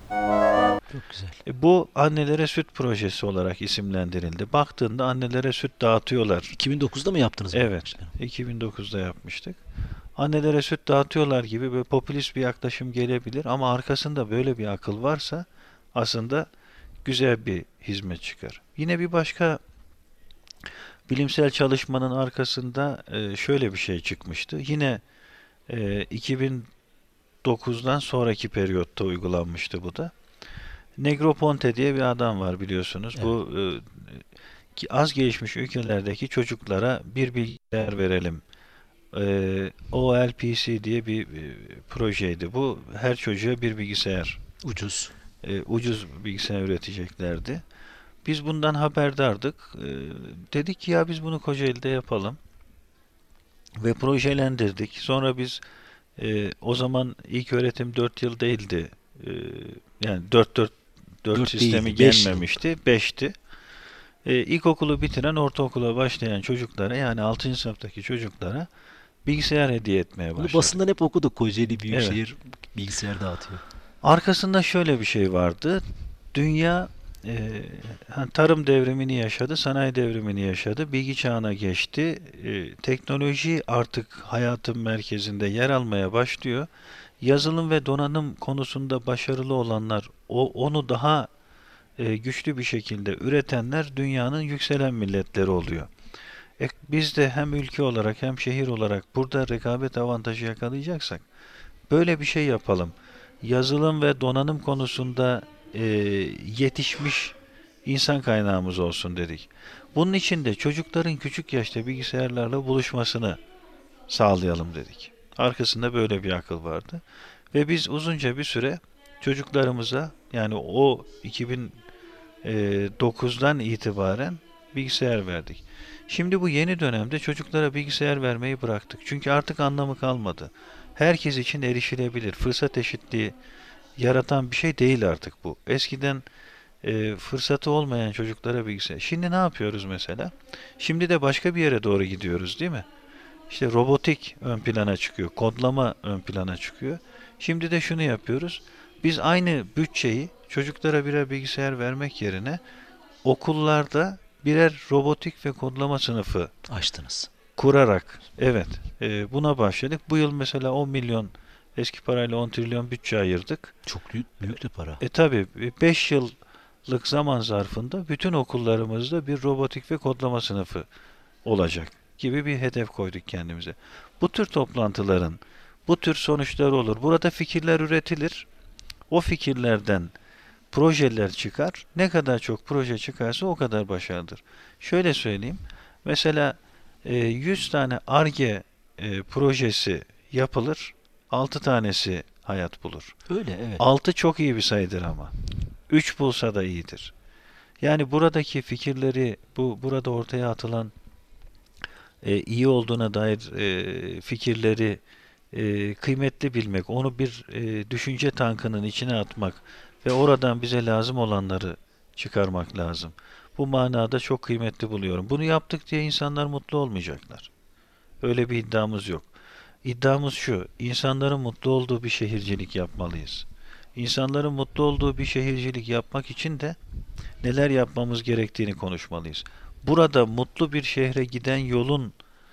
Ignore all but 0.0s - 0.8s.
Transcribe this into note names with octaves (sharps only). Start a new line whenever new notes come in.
G#2 F#5
G#3 E5
G#2 C#5
D5
B3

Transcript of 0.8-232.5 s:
Çok güzel. E, bu annelere süt projesi olarak isimlendirildi. Baktığında annelere süt dağıtıyorlar. 2009'da mı yaptınız? Evet. başkanım? 2009'da yapmıştık. Annelere süt dağıtıyorlar gibi böyle popülist bir yaklaşım gelebilir ama arkasında böyle bir akıl varsa aslında güzel bir hizmet çıkar. Yine bir başka bilimsel çalışmanın arkasında e, şöyle bir şey çıkmıştı. Yine e, 2009'dan sonraki periyotta uygulanmıştı bu da. Negroponte diye bir adam var biliyorsunuz. Bu e, az gelişmiş ülkelerdeki çocuklara bir bilgisayar verelim. E, OLPC diye bir e, projeydi. Bu her çocuğa bir bilgisayar Ucuz. e, ucuz bilgisayar üreteceklerdi. Biz bundan haberdardık. E, dedik ki ya biz bunu Kocaeli'de yapalım. Ve projelendirdik. Sonra biz e, o zaman ilk öğretim 4 yıl değildi. E, yani 4 4 4 Dört sistemi değildi, beş yıl. gelmemişti. 5'ti. E, ilkokulu bitiren ortaokula başlayan çocuklara yani 6. sınıftaki çocuklara bilgisayar hediye etmeye Bunu başladık. basından hep okuduk. Kocaeli Büyükşehir bilgisayar dağıtıyor. Arkasında şöyle bir şey vardı. Dünya e, tarım devrimini yaşadı, sanayi devrimini yaşadı, bilgi çağına geçti. E, teknoloji artık hayatın merkezinde yer almaya başlıyor. Yazılım ve donanım konusunda başarılı olanlar, o onu daha e, güçlü bir şekilde üretenler dünyanın yükselen milletleri oluyor. E, biz de hem ülke olarak hem şehir olarak burada rekabet avantajı yakalayacaksak böyle bir şey yapalım yazılım ve donanım konusunda e, yetişmiş insan kaynağımız olsun dedik. Bunun için de çocukların küçük yaşta bilgisayarlarla buluşmasını sağlayalım dedik. Arkasında böyle bir akıl vardı. Ve biz uzunca bir süre çocuklarımıza yani o 2009'dan itibaren bilgisayar verdik. Şimdi bu yeni dönemde çocuklara bilgisayar vermeyi bıraktık. Çünkü artık anlamı kalmadı. Herkes için erişilebilir. Fırsat eşitliği yaratan bir şey değil artık bu. Eskiden e, fırsatı olmayan çocuklara bilgisayar. Şimdi ne yapıyoruz mesela? Şimdi de başka bir yere doğru gidiyoruz değil mi? İşte robotik ön plana çıkıyor, kodlama ön plana çıkıyor. Şimdi de şunu yapıyoruz. Biz aynı bütçeyi çocuklara birer bilgisayar vermek yerine okullarda birer robotik ve kodlama sınıfı Açtınız. kurarak evet e, buna başladık. Bu yıl mesela 10 milyon eski parayla 10 trilyon bütçe ayırdık. Çok büyük, büyük de para. E tabi 5 yıllık zaman zarfında bütün okullarımızda bir robotik ve kodlama sınıfı olacak gibi bir hedef koyduk kendimize. Bu tür toplantıların bu tür sonuçlar olur. Burada fikirler üretilir. O fikirlerden projeler çıkar. Ne kadar çok proje çıkarsa o kadar başarılıdır. Şöyle söyleyeyim. Mesela e, 100 tane ARGE e, projesi yapılır. 6 tanesi hayat bulur. Öyle evet. 6 çok iyi bir sayıdır ama. 3 bulsa da iyidir. Yani buradaki fikirleri, bu burada ortaya atılan e, iyi olduğuna dair e, fikirleri e, kıymetli bilmek, onu bir e, düşünce tankının içine atmak ve oradan bize lazım olanları çıkarmak lazım. Bu manada çok kıymetli buluyorum. Bunu yaptık diye insanlar mutlu olmayacaklar. Öyle bir iddiamız yok. İddiamız şu, insanların mutlu olduğu bir şehircilik yapmalıyız. İnsanların mutlu olduğu bir şehircilik yapmak için de neler yapmamız gerektiğini konuşmalıyız. Burada mutlu bir şehre giden yolun